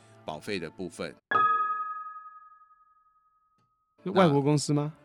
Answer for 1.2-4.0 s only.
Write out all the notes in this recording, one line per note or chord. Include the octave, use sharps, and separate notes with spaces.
D#6 G#6